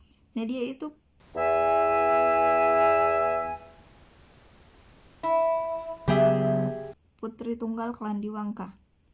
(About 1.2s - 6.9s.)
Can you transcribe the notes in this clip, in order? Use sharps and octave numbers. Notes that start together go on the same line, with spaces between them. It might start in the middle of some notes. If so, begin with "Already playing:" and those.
E2 E5 G#5
E4
C#3 F#3 B3 G4 G#4 E5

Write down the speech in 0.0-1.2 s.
Nadia itu